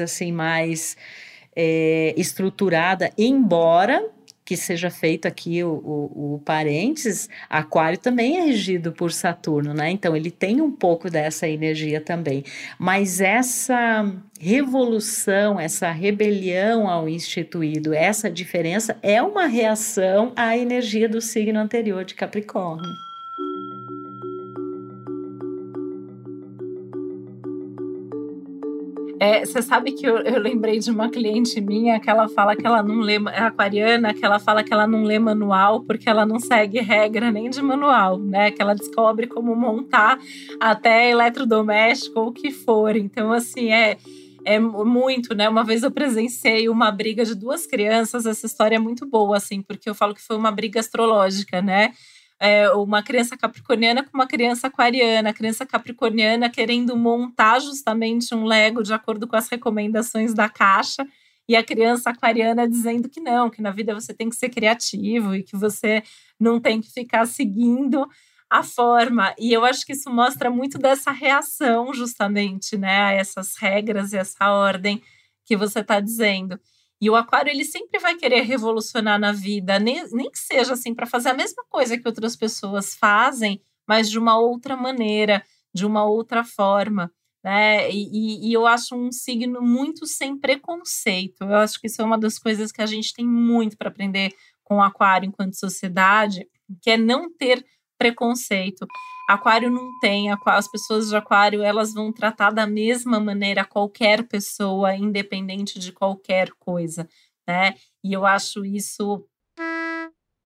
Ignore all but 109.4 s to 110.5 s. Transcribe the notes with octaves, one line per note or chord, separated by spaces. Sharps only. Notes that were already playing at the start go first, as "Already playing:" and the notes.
E4